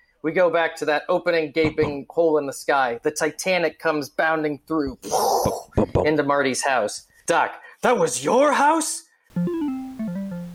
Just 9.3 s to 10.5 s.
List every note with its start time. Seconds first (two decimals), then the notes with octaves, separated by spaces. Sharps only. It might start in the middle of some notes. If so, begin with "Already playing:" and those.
9.36 F3
9.47 F4
9.54 E4
9.61 D4
9.68 C4
9.99 A3
10.08 F3
10.15 G3
10.31 F3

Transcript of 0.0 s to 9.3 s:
We go back to that opening, gaping hole in the sky. The Titanic comes bounding through into Marty's house. Doc, that was your house?